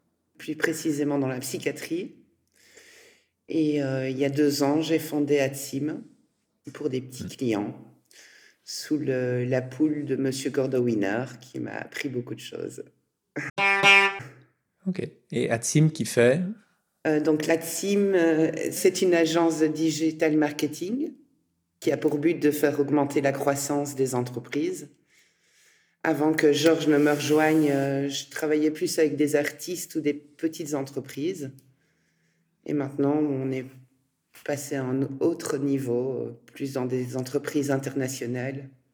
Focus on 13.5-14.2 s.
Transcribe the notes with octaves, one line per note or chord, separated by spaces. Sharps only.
G3
G3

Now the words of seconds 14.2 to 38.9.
Ok. Et Atsim qui fait? Euh, donc l'ATSIM, euh, c'est une agence de digital marketing qui a pour but de faire augmenter la croissance des entreprises. Avant que Georges ne me rejoigne, euh, je travaillais plus avec des artistes ou des petites entreprises. Et maintenant, on est passé à un autre niveau, euh, plus dans des entreprises internationales